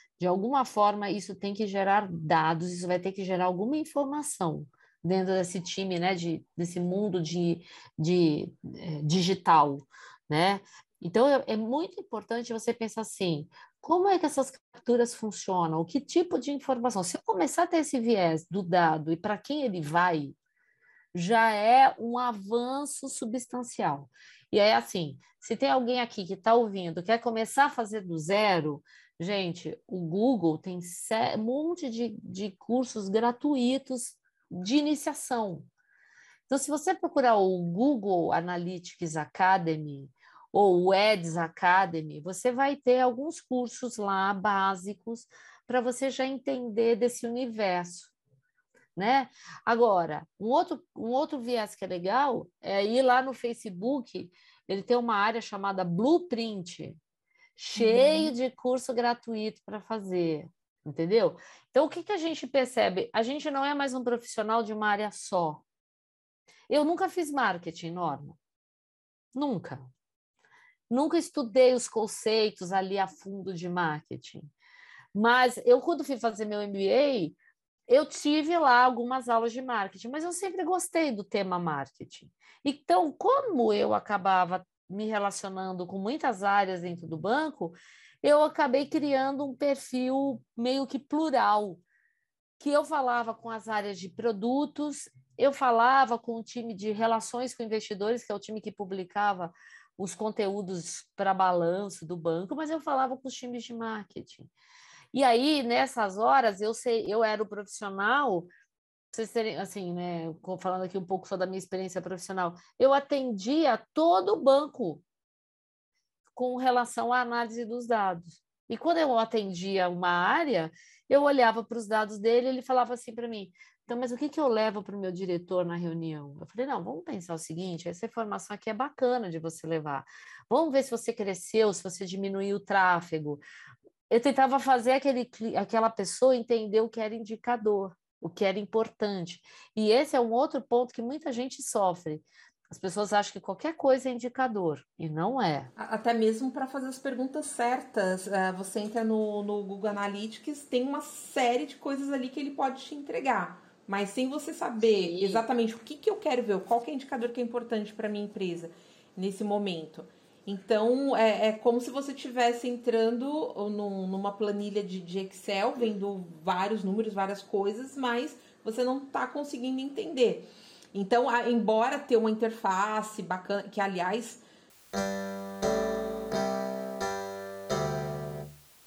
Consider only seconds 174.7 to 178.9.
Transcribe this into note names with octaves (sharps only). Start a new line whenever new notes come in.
G2 G3 D4
A1 A2 G3 D4
C2 C3 G3
G2 G3 D4
D2 C3 G3 C4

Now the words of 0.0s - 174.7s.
de alguma forma, isso tem que gerar dados, isso vai ter que gerar alguma informação dentro desse time, né, de, desse mundo de, de é, digital, né? Então, é, é muito importante você pensar assim, como é que essas capturas funcionam? Que tipo de informação? Se eu começar a ter esse viés do dado e para quem ele vai, já é um avanço substancial. E aí, assim, se tem alguém aqui que está ouvindo, quer começar a fazer do zero, gente, o Google tem um monte de, de cursos gratuitos de iniciação. Então, se você procurar o Google Analytics Academy ou o Eds Academy, você vai ter alguns cursos lá básicos para você já entender desse universo né? Agora, um outro, um outro viés que é legal é ir lá no Facebook, ele tem uma área chamada Blueprint, cheio uhum. de curso gratuito para fazer, entendeu? Então, o que, que a gente percebe? A gente não é mais um profissional de uma área só. Eu nunca fiz marketing, Norma. Nunca. Nunca estudei os conceitos ali a fundo de marketing. Mas eu, quando fui fazer meu MBA, eu tive lá algumas aulas de marketing, mas eu sempre gostei do tema marketing. Então, como eu acabava me relacionando com muitas áreas dentro do banco, eu acabei criando um perfil meio que plural, que eu falava com as áreas de produtos, eu falava com o time de relações com investidores, que é o time que publicava os conteúdos para balanço do banco, mas eu falava com os times de marketing. E aí, nessas horas, eu sei, eu era o profissional, vocês terem, assim, né, falando aqui um pouco só da minha experiência profissional, eu atendia todo o banco com relação à análise dos dados. E quando eu atendia uma área, eu olhava para os dados dele, ele falava assim para mim: então, mas o que, que eu levo para o meu diretor na reunião? Eu falei: não, vamos pensar o seguinte: essa informação aqui é bacana de você levar. Vamos ver se você cresceu, se você diminuiu o tráfego eu tentava fazer aquele, aquela pessoa entender o que era indicador, o que era importante. E esse é um outro ponto que muita gente sofre. As pessoas acham que qualquer coisa é indicador, e não é. Até mesmo para fazer as perguntas certas. É, você entra no, no Google Analytics, tem uma série de coisas ali que ele pode te entregar. Mas sem você saber Sim. exatamente o que, que eu quero ver, qual que é o indicador que é importante para minha empresa nesse momento. Então, é, é como se você estivesse entrando num, numa planilha de, de, Excel, vendo vários números, várias coisas, mas você não está conseguindo entender. Então, a, embora ter uma interface bacana, que aliás,